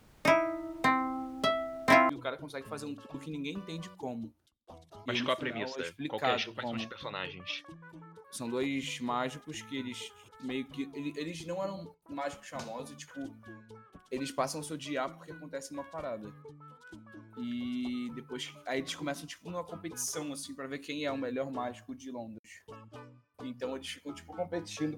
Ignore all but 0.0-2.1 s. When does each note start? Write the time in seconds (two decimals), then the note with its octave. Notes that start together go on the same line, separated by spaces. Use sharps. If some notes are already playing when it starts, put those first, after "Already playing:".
0.25 D#4 E4
0.84 C4
1.44 E5
1.88 C4 E4 F4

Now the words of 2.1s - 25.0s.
e o cara consegue fazer um truque que ninguém entende como. Mas qual a final premissa? é Qual que é, quais são os como. personagens? São dois mágicos que eles meio que. ele- Eles não eram mágicos famosos, e, tipo, eles passam a se odiar porque acontece uma parada. E depois. Aí eles começam, tipo, numa competição, assim, pra ver quem é o melhor mágico de Londres. Então eles ficam, tipo, competindo